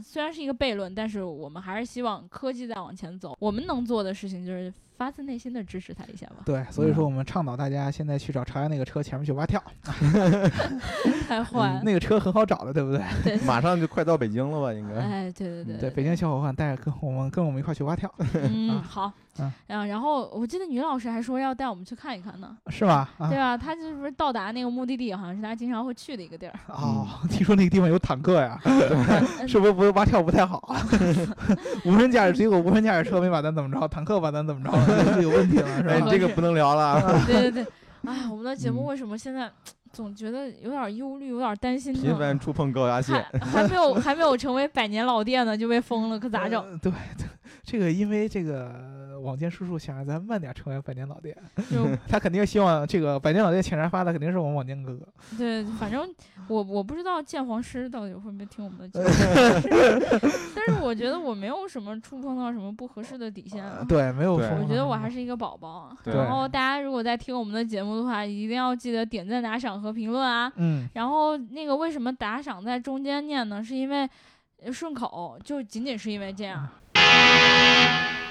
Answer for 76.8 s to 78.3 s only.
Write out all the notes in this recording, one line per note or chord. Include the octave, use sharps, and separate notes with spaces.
B3 G#4